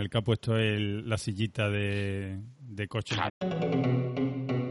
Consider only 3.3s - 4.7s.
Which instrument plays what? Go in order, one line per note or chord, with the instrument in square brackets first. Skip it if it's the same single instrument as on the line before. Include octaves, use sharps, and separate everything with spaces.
[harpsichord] F#3
E3
D3
C3
B2
C3
B2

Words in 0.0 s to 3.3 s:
el que ha puesto el, la sillita de, de coche en Claro,